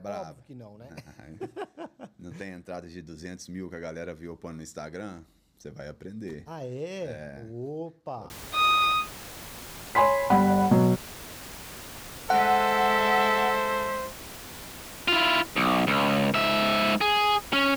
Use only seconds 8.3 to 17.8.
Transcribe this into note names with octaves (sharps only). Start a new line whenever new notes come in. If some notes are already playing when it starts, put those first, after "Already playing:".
D#6
C#5 G#5 B5 C6 B6
G1 G3 F#5 B5
B2 F#3
G#3 A4 C5 E5 F#5
E4 F4
B1
C#2
G#2 E5
G#4
C#4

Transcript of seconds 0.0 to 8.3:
Brava. Óbvio que não, né? não tem entrada de 200 mil que a galera viu pondo no Instagram? Você vai aprender. Ah, é? é Opa!